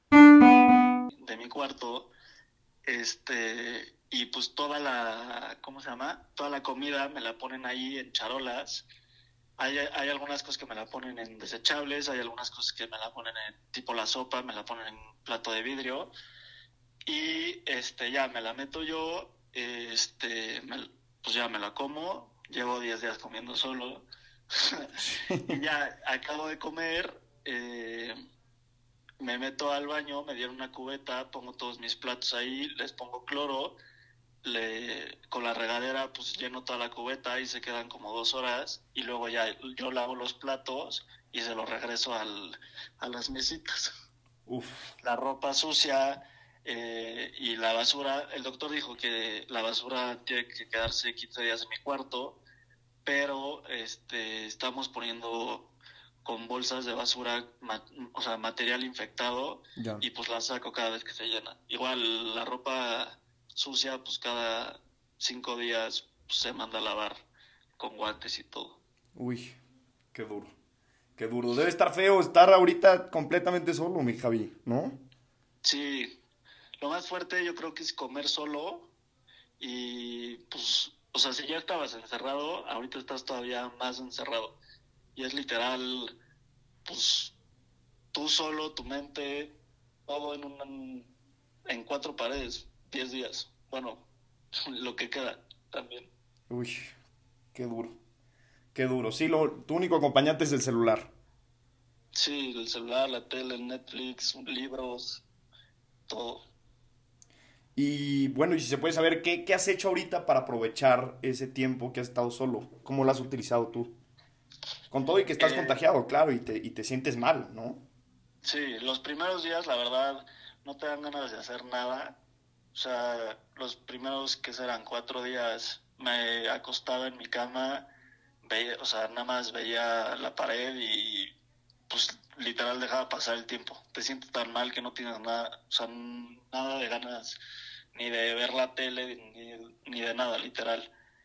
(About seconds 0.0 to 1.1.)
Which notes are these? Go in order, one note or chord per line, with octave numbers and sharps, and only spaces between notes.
D4
B3
B3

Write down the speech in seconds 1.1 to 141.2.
de mi cuarto, este, y pues toda la, ¿cómo se llama? Toda la comida me la ponen ahí en charolas. Hay, hay algunas cosas que me la ponen en desechables, hay algunas cosas que me la ponen en tipo la sopa, me la ponen en plato de vidrio. Y este ya me la meto yo, este, pues ya me la como, llevo 10 días comiendo solo. Y ya acabo de comer, eh, me meto al baño, me dieron una cubeta, pongo todos mis platos ahí, les pongo cloro, le, con la regadera pues lleno toda la cubeta y se quedan como dos horas y luego ya yo lavo los platos y se los regreso al, a las mesitas Uf. la ropa sucia, Eh, y la basura, el doctor dijo que la basura tiene que quedarse 15 días en mi cuarto, pero este, estamos poniendo con bolsas de basura, o sea, material infectado, y pues la saco cada vez que se llena. Igual la ropa sucia, pues cada cinco días pues, se manda a lavar con guantes y todo. Uy, qué duro. Qué duro. Debe estar feo estar ahorita completamente solo, mi Javi, ¿no? Sí, lo más fuerte yo creo que es comer solo y pues, o sea, si ya estabas encerrado, ahorita estás todavía más encerrado. Y es literal, pues, tú solo, tu mente, todo en, un, en cuatro paredes, diez días. Bueno, lo que queda también. Uy, qué duro. Qué duro. Sí, lo, tu único acompañante es el celular. Sí, el celular, la tele, Netflix, libros, todo. Y bueno, y si se puede saber, ¿qué, ¿qué, has hecho ahorita para aprovechar ese tiempo que has estado solo? ¿Cómo lo has utilizado tú? Con todo y que estás eh, contagiado, claro, y te, y te sientes mal, ¿no? Sí, los primeros días, la verdad, no te dan ganas de hacer nada. O sea, los primeros que serán cuatro días, me acostaba en mi cama, veía, o sea, nada más veía la pared y pues literal dejaba pasar el tiempo. Te sientes tan mal que no tienes nada, o sea, nada de ganas ni de ver la tele, ni, de nada, literal.